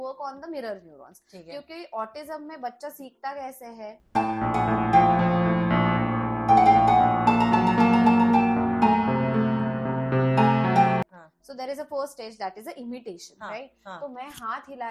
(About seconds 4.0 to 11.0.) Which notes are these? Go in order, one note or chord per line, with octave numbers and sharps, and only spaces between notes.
A2 G5 A5
A#1
F#5 G#5
A2
F3 F5 G5
F3
A2
A#1
A#1
A#1
A2 G5
F#5
F5 G5
A#1
F#5 G#5
A#1
A#3 A5
A#5
F#3 A5
A#5
A#3 A5
A#5
A#3 A5
A#5
A#3 G5 A5
F#2
A3 G#5 A#5
C3
A3
A3
C3
C3
A3 G#5 A#5
F#3
G5 A5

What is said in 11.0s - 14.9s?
हाँ। So there is a first stage that is a imitation हाँ राइट हाँ। तो मैं हाथ हिला